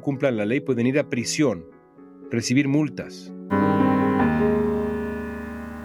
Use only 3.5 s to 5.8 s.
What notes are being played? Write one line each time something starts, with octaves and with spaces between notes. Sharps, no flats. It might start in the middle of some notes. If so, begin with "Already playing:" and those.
Already playing: G2 G#3 C4
D#3
C4
G#3
D#2
G#3